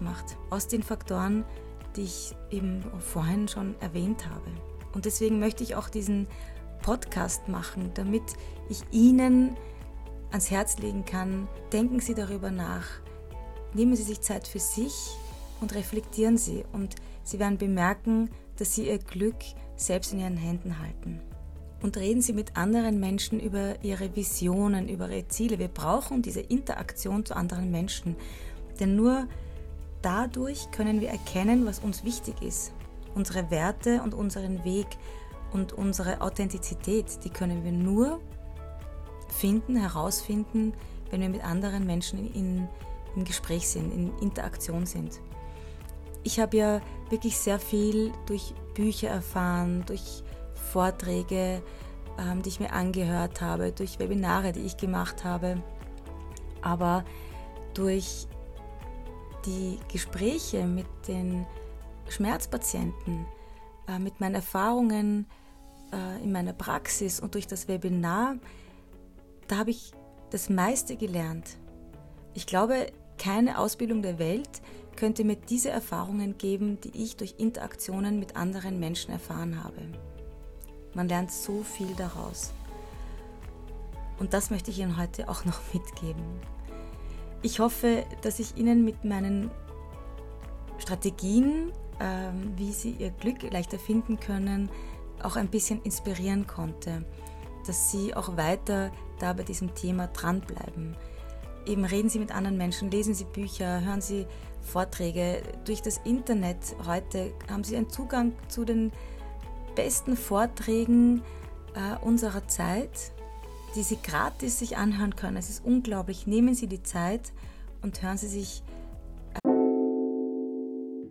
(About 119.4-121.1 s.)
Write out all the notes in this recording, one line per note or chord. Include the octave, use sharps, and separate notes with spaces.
C4 D#4 E4 F#4 A4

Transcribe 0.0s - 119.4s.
macht. Aus den Faktoren, die ich eben vorhin schon erwähnt habe. Und deswegen möchte ich auch diesen Podcast machen, damit ich Ihnen ans Herz legen kann, denken Sie darüber nach, nehmen Sie sich Zeit für sich und reflektieren Sie und Sie werden bemerken, dass Sie Ihr Glück selbst in Ihren Händen halten. Und reden Sie mit anderen Menschen über Ihre Visionen, über Ihre Ziele. Wir brauchen diese Interaktion zu anderen Menschen, denn nur dadurch können wir erkennen, was uns wichtig ist. Unsere Werte und unseren Weg und unsere Authentizität, die können wir nur finden, herausfinden, wenn wir mit anderen Menschen in, in, im Gespräch sind, in Interaktion sind. Ich habe ja wirklich sehr viel durch Bücher erfahren, durch Vorträge, ähm, die ich mir angehört habe, durch Webinare, die ich gemacht habe, aber durch die Gespräche mit den Schmerzpatienten, äh, mit meinen Erfahrungen äh, in meiner Praxis und durch das Webinar, da habe ich das meiste gelernt. Ich glaube, keine Ausbildung der Welt könnte mir diese Erfahrungen geben, die ich durch Interaktionen mit anderen Menschen erfahren habe. Man lernt so viel daraus. Und das möchte ich Ihnen heute auch noch mitgeben. Ich hoffe, dass ich Ihnen mit meinen Strategien, ähm, wie Sie Ihr Glück leichter finden können, auch ein bisschen inspirieren konnte, dass Sie auch weiter da bei diesem Thema dranbleiben. Eben reden Sie mit anderen Menschen, lesen Sie Bücher, hören Sie Vorträge. Durch das Internet heute haben Sie einen Zugang zu den besten Vorträgen äh, unserer Zeit, die Sie gratis sich anhören können. Es ist unglaublich. Nehmen Sie die Zeit und hören Sie sich äh,